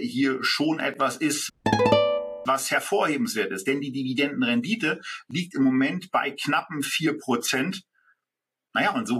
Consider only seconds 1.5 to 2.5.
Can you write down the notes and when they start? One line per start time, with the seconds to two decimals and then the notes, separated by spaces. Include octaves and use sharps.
1.66 A5
1.73 G#5
1.79 B4
1.85 A5
1.92 D5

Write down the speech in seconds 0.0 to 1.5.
hier schon etwas ist,